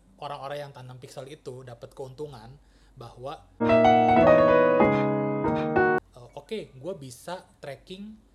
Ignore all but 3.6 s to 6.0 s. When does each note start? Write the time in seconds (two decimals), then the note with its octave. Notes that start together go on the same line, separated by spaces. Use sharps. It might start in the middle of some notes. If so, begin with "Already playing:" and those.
Already playing: A#2 A#3 D#4
3.69 E5
3.84 F#5
4.08 F#5
4.16 E3 B3 D#4 E5
4.22 C#5
4.27 D#5
4.38 C#5
4.48 B4
4.80 C#3 G#3 D#4 G#4
5.44 D#3 A#3 D#4
5.76 F#4